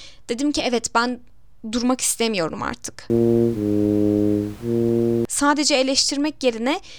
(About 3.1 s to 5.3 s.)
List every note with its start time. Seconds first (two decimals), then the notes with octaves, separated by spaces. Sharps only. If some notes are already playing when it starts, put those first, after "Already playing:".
Already playing: A#2
3.56 G#2
4.62 A#2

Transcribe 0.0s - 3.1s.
dedim ki evet ben durmak istemiyorum artık.